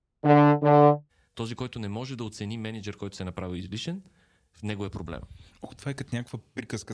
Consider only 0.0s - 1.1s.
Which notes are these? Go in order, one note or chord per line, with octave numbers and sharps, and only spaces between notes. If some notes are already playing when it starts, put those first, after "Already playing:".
D3
D3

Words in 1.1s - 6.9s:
Този, който не може да оцени менеджер, който се е направил излишен, в него е проблема. О, това е като някаква приказка.